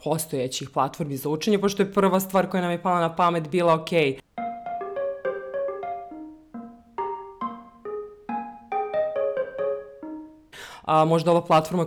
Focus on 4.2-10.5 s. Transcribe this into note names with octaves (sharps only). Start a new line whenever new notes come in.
A#3 F5
F5
G4
C#5
G4 C5
C#5
G4
F5
D#4
A#3
G4 A#5
A#3 C6
G#4
A#3 G#5
G#4 G5
D#5
G#4 C#5
C5
G#4 C#5
D#4